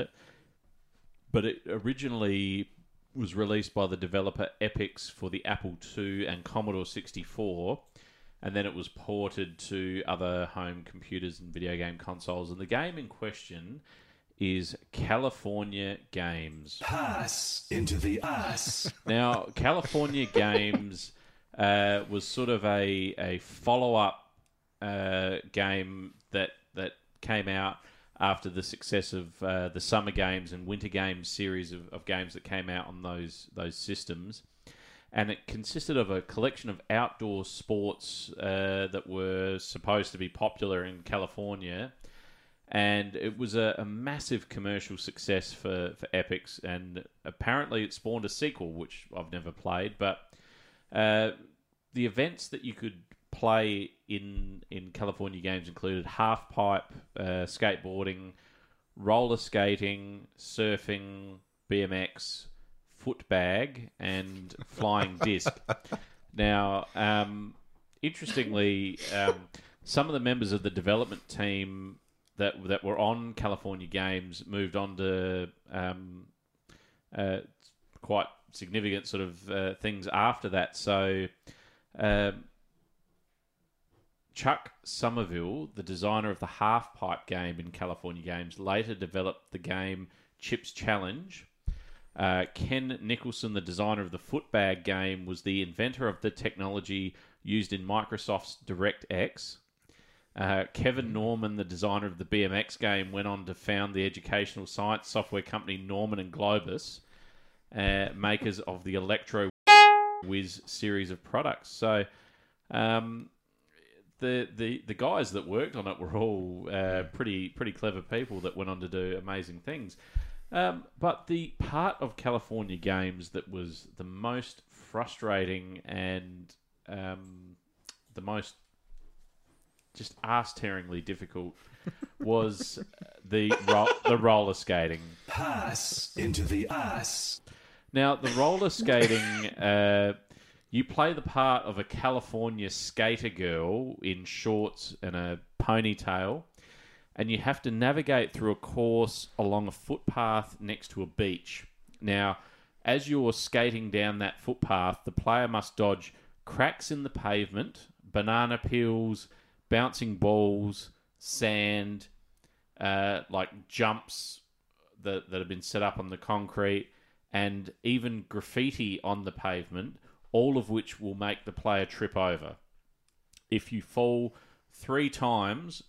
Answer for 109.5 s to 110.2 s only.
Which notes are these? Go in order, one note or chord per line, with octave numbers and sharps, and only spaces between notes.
G#4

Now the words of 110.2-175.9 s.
Whiz series of products. So, um, the, the, the guys that worked on it were all uh, pretty pretty clever people that went on to do amazing things. Um, but the part of California Games that was the most frustrating and um, the most just ass tearingly difficult was the ro- the roller skating. Pass into the ass. Now the roller skating. Uh, you play the part of a California skater girl in shorts and a ponytail, and you have to navigate through a course along a footpath next to a beach. Now, as you're skating down that footpath, the player must dodge cracks in the pavement, banana peels, bouncing balls, sand, uh, like jumps that, that have been set up on the concrete, and even graffiti on the pavement all of which will make the player trip over. If you fall three times